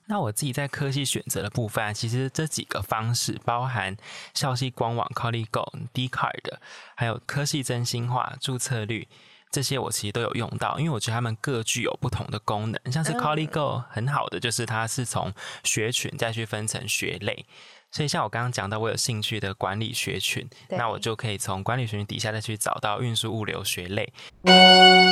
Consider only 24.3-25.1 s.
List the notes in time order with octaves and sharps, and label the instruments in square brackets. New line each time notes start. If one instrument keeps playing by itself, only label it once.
[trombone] F#3 [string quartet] F#5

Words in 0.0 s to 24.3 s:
那我自己在科系选择的部分，其实这几个方式包含 校系官网、ColleGo、D Card，还有科系真心话、注册率。这些我其实都有用到，因为我觉得他们各具有不同的功能。像是 ColleGo 很好的就是它是从 学群再去分成学类，所以像我刚刚讲到，我有兴趣的管理学群，那我就可以从管理学群底下再去找到运输物流学类，